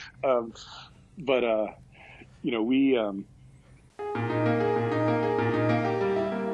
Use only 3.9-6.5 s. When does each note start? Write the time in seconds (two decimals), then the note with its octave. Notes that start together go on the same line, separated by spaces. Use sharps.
3.99 G#4
4.15 A#2
4.30 D#4
4.46 A#3
4.60 G#4
4.76 A#2
4.92 D#4
5.08 A#3
5.23 G#4
5.38 A#2
5.54 D#4
5.69 A#3
5.85 G4
6.01 G3
6.16 E4
6.32 A#3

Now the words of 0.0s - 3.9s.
Um, but uh, you know, we, um,